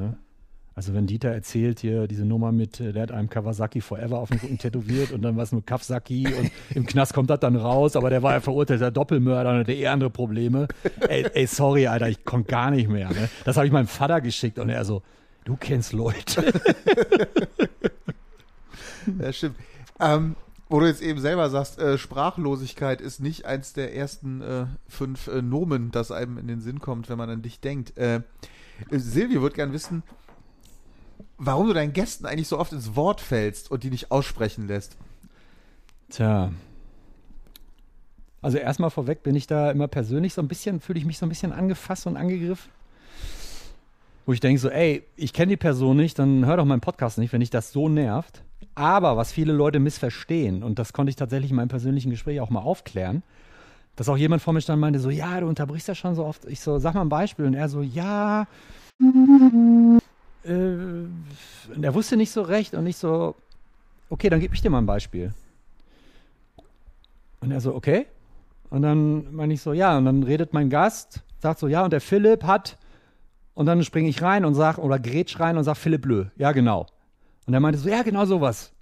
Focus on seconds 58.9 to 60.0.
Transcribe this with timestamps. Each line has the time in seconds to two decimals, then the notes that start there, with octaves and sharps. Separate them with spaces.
59.01 C4
59.13 C4
59.27 C#4
59.39 C4
59.51 A#3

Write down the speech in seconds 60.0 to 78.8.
äh, und er wusste nicht so recht und ich so, okay, dann gebe ich dir mal ein Beispiel. Und er so, okay. Und dann meine ich so, ja, und dann redet mein Gast, sagt so, ja, und der Philipp hat, und dann springe ich rein und sag, oder grätsch rein und sag, Philipp Blö, ja, genau. Und er meinte so, ja, genau sowas.